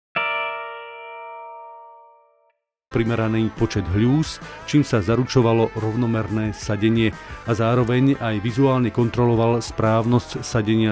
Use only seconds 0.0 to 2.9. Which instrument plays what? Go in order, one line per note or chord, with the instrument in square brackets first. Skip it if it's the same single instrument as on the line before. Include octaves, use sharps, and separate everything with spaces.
[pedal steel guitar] A#4 D5 E5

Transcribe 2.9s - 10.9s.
primeraný počet hľús, čím sa zaručovalo rovnomerné sadenie a zároveň aj vizuálne kontroloval správnosť sadenia